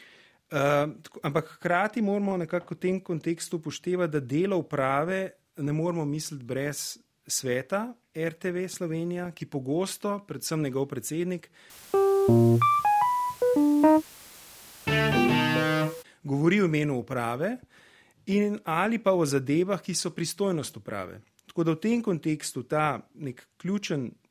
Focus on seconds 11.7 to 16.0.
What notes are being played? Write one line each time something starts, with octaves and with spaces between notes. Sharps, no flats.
G4
A#2
D6
G#5
B5
B4
D4
D#4
D2 A3 A4
G#3 B3 F4 G4
B2 D#3 A5
B4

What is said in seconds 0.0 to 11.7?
Uh, ampak hkrati moramo nekako v tem kontekstu upoštevati, da delo uprave ne moramo misliti brez sveta RTV Slovenija, ki pogosto, predvsem njegov predsednik,